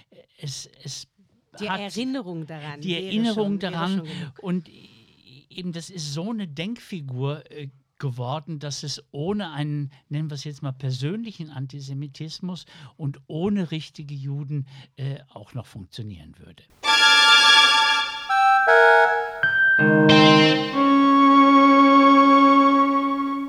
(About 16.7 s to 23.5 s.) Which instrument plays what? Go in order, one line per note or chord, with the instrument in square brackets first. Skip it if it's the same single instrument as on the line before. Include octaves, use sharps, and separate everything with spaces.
[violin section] A5 D6 F6 G#6
[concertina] G5 E6
A#4 E5 F#5 G#5
[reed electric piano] G6
[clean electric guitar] C#2 [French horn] D#3
[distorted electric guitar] C5 G5
[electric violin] C#4 C#6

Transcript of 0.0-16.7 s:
es, es die Erinnerung daran. Die Erinnerung schon, daran und eben das ist so eine Denkfigur äh, geworden, dass es ohne einen, nennen wir es jetzt mal, persönlichen Antisemitismus und ohne richtige Juden äh, auch noch funktionieren würde.